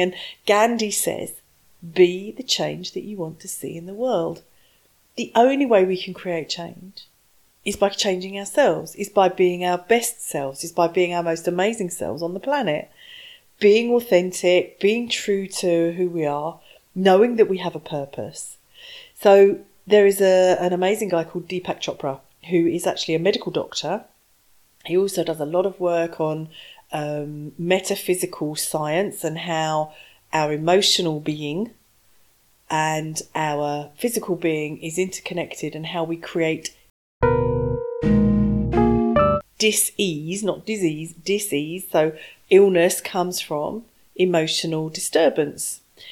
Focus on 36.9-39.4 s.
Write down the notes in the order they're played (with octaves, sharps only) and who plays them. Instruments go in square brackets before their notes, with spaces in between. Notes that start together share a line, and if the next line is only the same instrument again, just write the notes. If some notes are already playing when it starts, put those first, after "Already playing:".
[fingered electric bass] D1 B2 [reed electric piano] A#4 B4
[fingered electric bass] B1 A#2 D#3 [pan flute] G#3
[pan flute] A#3 [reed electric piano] F4 G#4
[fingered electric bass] D2 G2 [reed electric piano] D5 E6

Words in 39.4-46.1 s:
dis-ease, not disease, dis-ease. So illness comes from emotional disturbance.